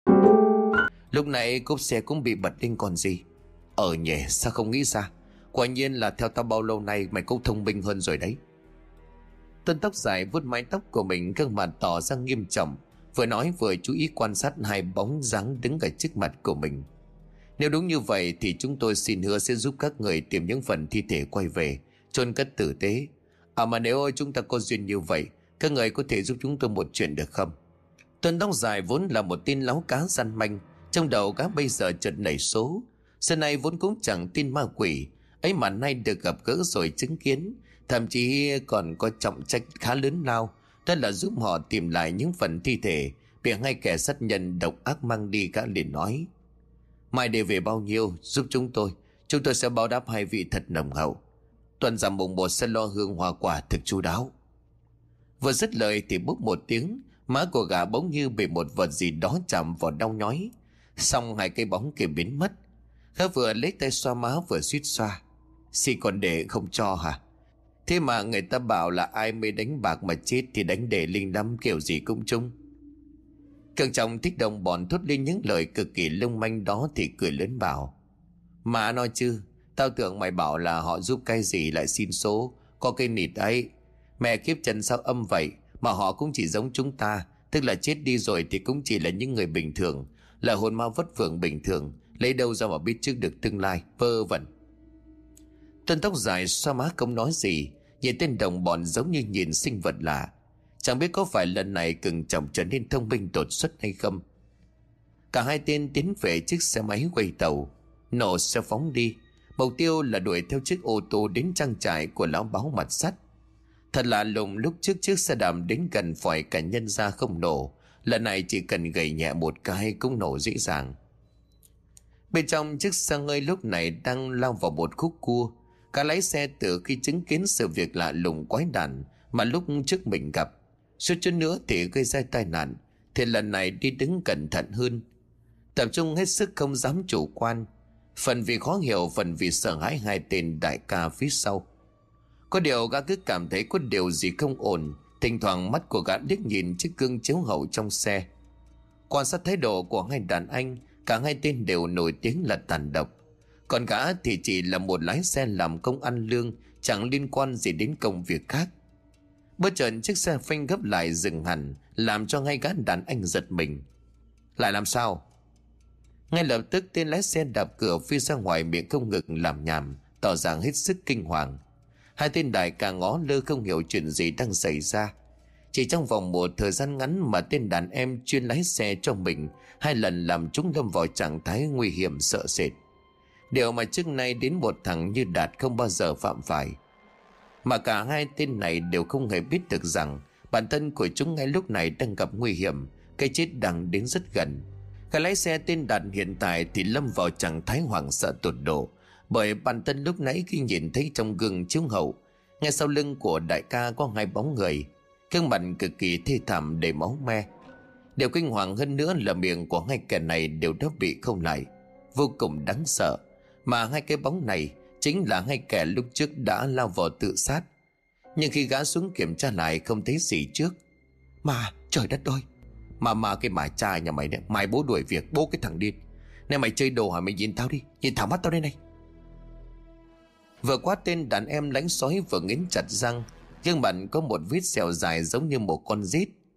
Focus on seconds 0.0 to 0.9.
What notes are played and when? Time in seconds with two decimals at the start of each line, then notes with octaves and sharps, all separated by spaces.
0.07 G3 C4 F#4
0.23 G#3 A3 G4
0.73 F6 F#6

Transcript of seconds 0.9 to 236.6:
Lúc này cốp xe cũng bị bật lên còn gì. Ở nhỉ, sao không nghĩ ra? Quả nhiên là theo tao bao lâu nay Mày cũng thông minh hơn rồi đấy. Tuân tóc dài vuốt mái tóc của mình, gương mặt tỏ ra nghiêm trọng. Vừa nói vừa chú ý quan sát hai bóng dáng đứng ở trước mặt của mình. Nếu đúng như vậy thì chúng tôi xin hứa sẽ giúp các người tìm những phần thi thể quay về, chôn cất tử tế. À mà nếu chúng ta có duyên như vậy, Các người có thể giúp chúng tôi một chuyện được không? Tuần tóc dài vốn là một tin láo cá săn manh, Trong đầu cá bây giờ chợt nảy số. Xưa nay vốn cũng chẳng tin ma quỷ, ấy mà nay được gặp gỡ rồi chứng kiến, Thậm chí còn có trọng trách khá lớn lao đó là giúp họ tìm lại những phần thi thể, Bị ngay kẻ sát nhân độc ác mang đi gã liền nói. Mai để về bao nhiêu, giúp chúng tôi Chúng tôi sẽ báo đáp hai vị thật nồng hậu. Tuần giảm mùng một sẽ lo hương hoa quả thực chu đáo. Vừa dứt lời thì bút một tiếng, Má của gã bỗng như bị một vật gì đó chạm vào đau nhói. Xong hai cây bóng kia biến mất. Gã vừa lấy tay xoa má vừa suýt xoa. Xì còn để không cho hả? Thế mà người ta bảo là ai mới đánh bạc mà chết Thì đánh để linh đâm kiểu gì cũng chung Cường trọng thích đồng bọn thốt lên những lời cực kỳ lung manh đó Thì cười lớn bảo, Mà nói chứ, Tao tưởng mày bảo là họ giúp cái gì lại xin số, Có cái nịt ấy. Mẹ kiếp chân sao âm vậy, Mà họ cũng chỉ giống chúng ta, Tức là chết đi rồi thì cũng chỉ là những người bình thường, Là hồn ma vất vưởng bình thường, Lấy đâu ra mà biết trước được tương lai, Vơ vẩn. Tuân tóc dài xoa má không nói gì, Nhìn tên đồng bọn giống như nhìn sinh vật lạ. Chẳng biết có phải lần này cưng chồng trở nên thông minh đột xuất hay không. Cả hai tên tiến về chiếc xe máy quay tàu, Nổ xe phóng đi. Mục tiêu là đuổi theo chiếc ô tô đến trang trại của lão báo mặt sắt. Thật lạ lùng lúc trước chiếc xe đạp đến gần phải cả nhân ra không nổ. Lần này chỉ cần gầy nhẹ một cái cũng nổ dễ dàng. Bên trong chiếc xe ngơi lúc này đang lao vào một khúc cua. Cả lái xe từ khi chứng kiến sự việc lạ lùng quái đản Mà lúc trước mình gặp Suốt chút nữa thì gây ra tai nạn, Thì lần này đi đứng cẩn thận hơn. Tập trung hết sức không dám chủ quan, Phần vì khó hiểu, Phần vì sợ hãi hai tên đại ca phía sau. Có điều gã cứ cảm thấy có điều gì không ổn, Thỉnh thoảng mắt của gã liếc nhìn chiếc gương chiếu hậu trong xe. Quan sát thái độ của hai đàn anh, Cả hai tên đều nổi tiếng là tàn độc. Còn gã thì chỉ là một lái xe làm công ăn lương, Chẳng liên quan gì đến công việc khác. Bất chợt chiếc xe phanh gấp lại dừng hẳn, Làm cho ngay gã đàn anh giật mình. Lại làm sao? Ngay lập tức tên lái xe đạp cửa phi ra ngoài miệng không ngừng làm nhảm, Tỏ ràng hết sức kinh hoàng. Hai tên đại ca ngó lơ không hiểu chuyện gì đang xảy ra. Chỉ trong vòng một thời gian ngắn mà tên đàn em chuyên lái xe cho mình, Hai lần làm chúng lâm vào trạng thái nguy hiểm, sợ sệt. Điều mà trước nay đến một thằng như Đạt không bao giờ phạm phải. Mà cả hai tên này đều không hề biết được rằng Bản thân của chúng ngay lúc này đang gặp nguy hiểm, Cái chết đang đến rất gần. Cái lái xe tên Đạt hiện tại thì lâm vào trạng thái hoảng sợ tột độ, Bởi bản thân lúc nãy khi nhìn thấy trong gương chiếu hậu, Ngay sau lưng của đại ca có hai bóng người, Gương mặt cực kỳ thê thảm đầy máu me. Điều kinh hoàng hơn nữa là miệng của hai kẻ này đều đã bị không lại, Vô cùng đáng sợ mà hai cái bóng này Chính là hai kẻ lúc trước đã lao vào tự sát. Nhưng khi gã xuống kiểm tra lại Không thấy gì trước. Mà, trời đất ơi! Mà mà cái mà cha nhà mày đấy Mày bố đuổi việc, bố cái thằng điên. Này mày chơi đồ hả? Mày nhìn tao đi, Nhìn thẳng mắt tao đây này. Vừa qua tên đàn em lánh sói vừa nghiến chặt răng Gương mặt có một vết sẹo dài giống như một con rít